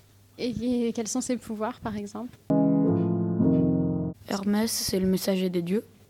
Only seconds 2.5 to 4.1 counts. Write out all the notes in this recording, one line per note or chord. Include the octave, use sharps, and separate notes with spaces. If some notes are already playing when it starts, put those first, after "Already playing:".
Already playing: C#3 E3 G#3
A2 F3 A3
F2 C3 D#3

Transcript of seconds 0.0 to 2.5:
Et, et quels sont ses pouvoirs, par exemple?